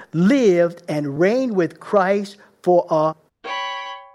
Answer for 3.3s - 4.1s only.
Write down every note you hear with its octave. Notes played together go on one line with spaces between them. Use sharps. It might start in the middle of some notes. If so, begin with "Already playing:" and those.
C#5 G5 B5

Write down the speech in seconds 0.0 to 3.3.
lived and reigned with Christ for a